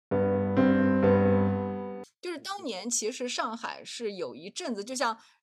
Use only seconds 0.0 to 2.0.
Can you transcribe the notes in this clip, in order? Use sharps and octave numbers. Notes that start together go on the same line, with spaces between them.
G2 B3
G2 C4
G2 B3